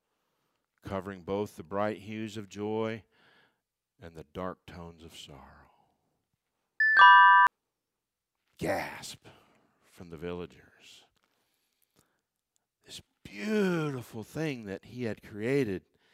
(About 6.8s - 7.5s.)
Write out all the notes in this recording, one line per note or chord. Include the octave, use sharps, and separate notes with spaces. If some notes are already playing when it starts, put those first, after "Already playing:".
Already playing: A6
B5 D6 G6